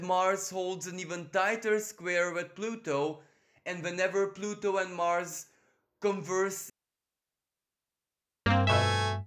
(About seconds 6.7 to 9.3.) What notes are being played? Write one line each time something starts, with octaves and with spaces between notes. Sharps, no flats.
G2 A#3 C4
F2 B2 A3 E5 G#5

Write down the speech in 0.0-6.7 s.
Mars holds an even tighter square with Pluto, and whenever Pluto and Mars converse